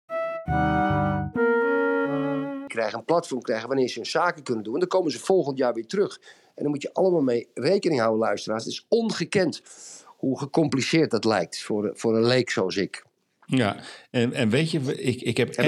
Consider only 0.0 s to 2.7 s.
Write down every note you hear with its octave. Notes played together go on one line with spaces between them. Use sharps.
E5
D#2 C3 G3 D#4 F#5
D2 G2 D3
A#3 B3 A#4
C#4
D3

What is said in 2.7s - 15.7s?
krijgen. Een platform krijgen wanneer ze hun zaken kunnen doen. En dan komen ze volgend jaar weer terug. En dan moet je allemaal mee rekening houden, luisteraars. Het is ongekend hoe gecompliceerd dat lijkt voor, voor een leek zoals ik. Ja, en, en weet je, ik, ik heb Heb echt...